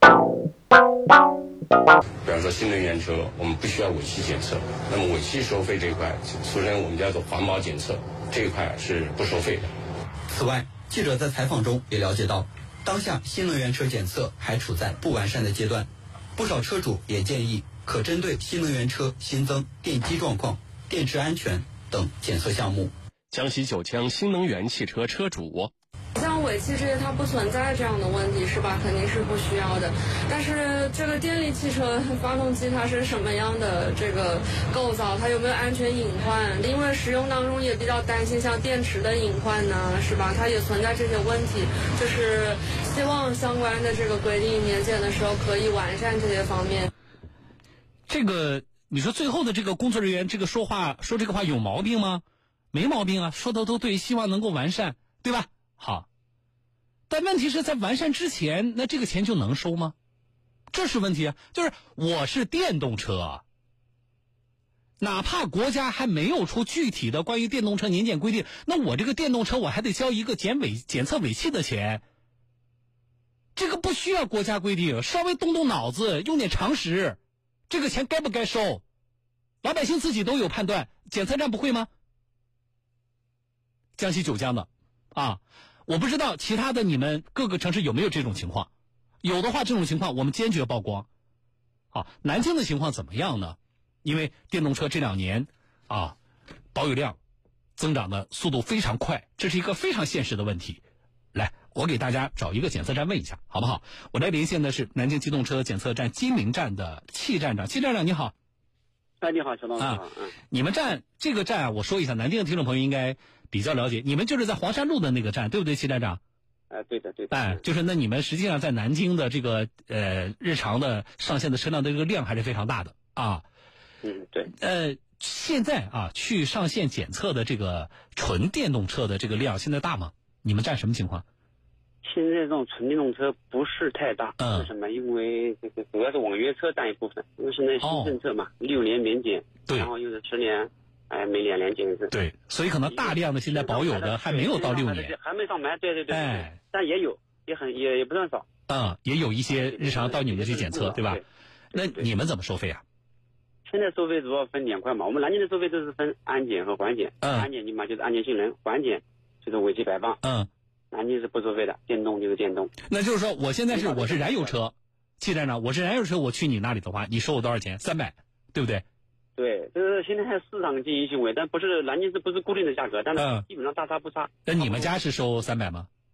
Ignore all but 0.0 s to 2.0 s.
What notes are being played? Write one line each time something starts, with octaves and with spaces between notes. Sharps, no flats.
A#1 C3 E3 D4 F#5
B3 C5 F5 G5
F#3 C#4 D4
B1 D#5 F5
D#3 F3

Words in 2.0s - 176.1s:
比方说新能源车，我们不需要尾气检测，那么尾气收费这一块，俗称我们叫做环保检测这一块是不收费的。此外，记者在采访中也了解到，当下新能源车检测还处在不完善的阶段，不少车主也建议可针对新能源车新增电机状况、电池安全、等检测项目。江西九江新能源汽车车主。像尾气这些，它不存在这样的问题，是吧？肯定是不需要的。但是这个电力汽车发动机它是什么样的这个构造？它有没有安全隐患？因为使用当中也比较担心像电池的隐患呢，是吧？它也存在这些问题，就是希望相关的这个规定年检的时候可以完善这些方面。这个你说最后的这个工作人员这个说话说这个话有毛病吗？没毛病啊，说的都对，希望能够完善，对吧？好，但问题是在完善之前，那这个钱就能收吗？这是问题啊！就是我是电动车，哪怕国家还没有出具体的关于电动车年检规定，那我这个电动车我还得交一个检尾检测尾气的钱，这个不需要国家规定，稍微动动脑子，用点常识，这个钱该不该收？老百姓自己都有判断，检测站不会吗？江西九江的，啊，我不知道其他的你们各个城市有没有这种情况，有的话这种情况我们坚决曝光。啊，南京的情况怎么样呢？因为电动车这两年啊，保有量增长的速度非常快，这是一个非常现实的问题。来，我给大家找一个检测站问一下，好不好？我来连线的是南京机动车检测站金陵站的戚站长，戚站长你好。哎，你好，小东。啊，你们站这个站，我说一下，南京的听众朋友应该比较了解。你们就是在黄山路的那个站，对不对，戚站长？哎，对的，对的。哎，就是那你们实际上在南京的这个呃日常的上线的车辆的这个量还是非常大的啊。嗯，对。呃，现在啊，去上线检测的这个纯电动车的这个量现在大吗？你们站什么情况？现在这种纯电动车不是太大，为什么？因为这个主要是网约车占一部分，因为现在新政策嘛，六年免检，对，然后又是十年，哎，每两年检一次，对，所以可能大量的现在保有的还没有到六年，还没上牌，对对对，哎，但也有，也很也也不算少，嗯，也有一些日常到你们去检测，对吧？那你们怎么收费啊？现在收费主要分两块嘛，我们南京的收费都是分安检和环检，安检你嘛就是安全性能，环检就是尾气排放，嗯。南京是不收费的，电动就是电动。那就是说，我现在是我是燃油车，气站长，我是燃油车，我去你那里的话，你收我多少钱？三百，对不对？对，就是现在还市场经营行为，但不是南京是不是固定的价格？但是基本上大差不差。那你们家是收三百吗？